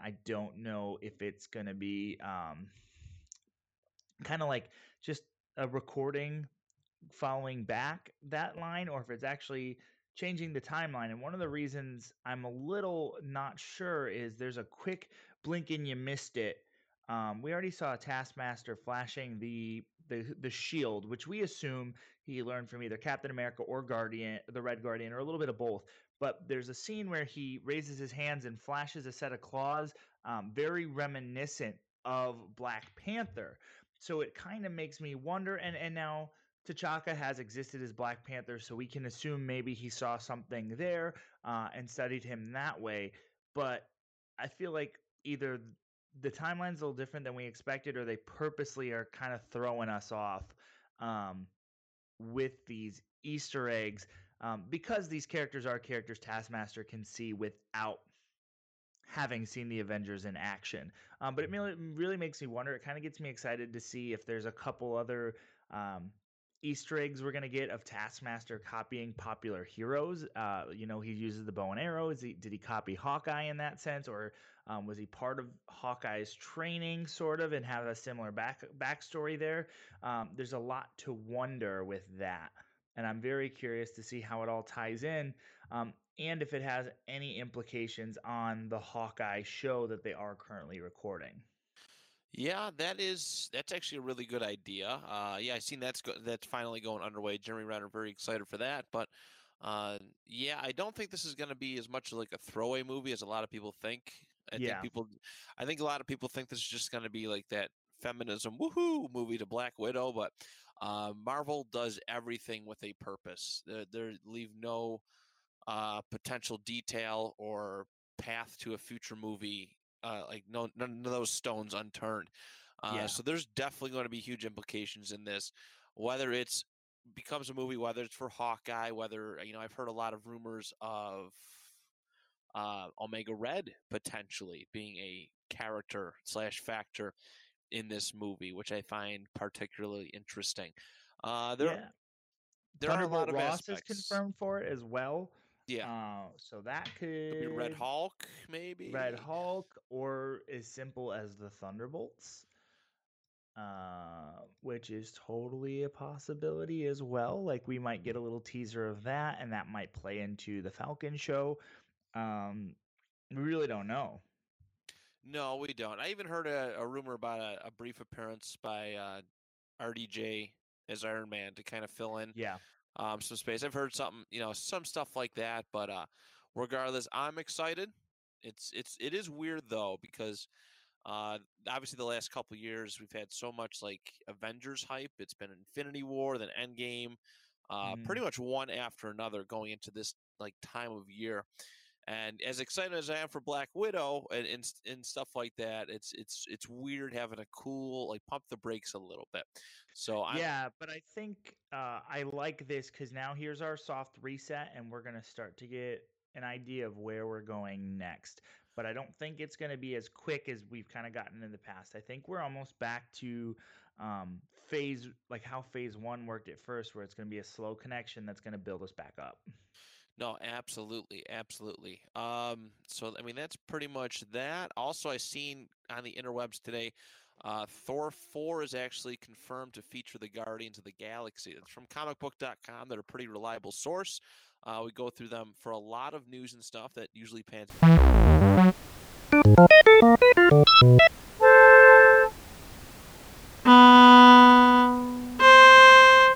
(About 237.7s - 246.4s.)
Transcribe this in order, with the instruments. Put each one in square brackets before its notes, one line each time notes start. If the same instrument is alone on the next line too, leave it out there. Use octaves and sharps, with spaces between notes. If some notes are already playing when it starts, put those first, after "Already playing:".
[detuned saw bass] E3
C2
A1
D#2
G2
F#3
[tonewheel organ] D4
G#2
F3
D#5
A4
A#3
B4
F4
D3
E6
B2
E5
[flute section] A4 C5 A5
[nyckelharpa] B3
C5